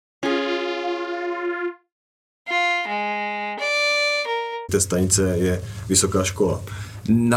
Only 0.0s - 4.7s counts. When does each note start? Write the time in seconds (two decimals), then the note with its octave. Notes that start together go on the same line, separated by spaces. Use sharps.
0.23 C#4 F4 G#4
2.48 F4
2.88 G#3
3.59 D5
4.27 A#4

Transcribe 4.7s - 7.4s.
té stanice je vysoká škola. Na